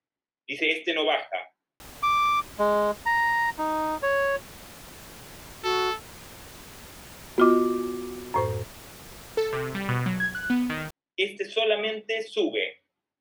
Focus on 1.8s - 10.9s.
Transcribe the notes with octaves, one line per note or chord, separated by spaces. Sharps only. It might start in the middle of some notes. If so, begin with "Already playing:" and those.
D6
G#3
A#5
D#4
C#5
F#4 A4
B3 F4 F#4 D#5 D6
F#2 A2 C5
A4
C3
G3
B2
F#3
G#6
F#6
B3
D#3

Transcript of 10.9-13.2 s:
este solamente sube,